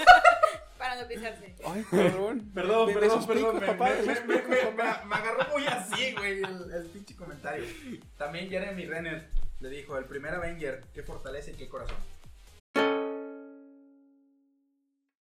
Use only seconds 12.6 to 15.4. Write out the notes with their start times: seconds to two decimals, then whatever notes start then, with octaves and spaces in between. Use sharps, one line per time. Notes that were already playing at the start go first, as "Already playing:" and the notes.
12.76 C#4 A4 D#5